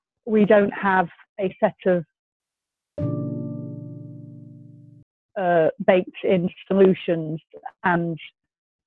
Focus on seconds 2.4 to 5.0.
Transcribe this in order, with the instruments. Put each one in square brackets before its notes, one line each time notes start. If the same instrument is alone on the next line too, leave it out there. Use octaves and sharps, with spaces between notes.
[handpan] A#2 C#3 E3 D4 D5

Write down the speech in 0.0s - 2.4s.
we don't have a set of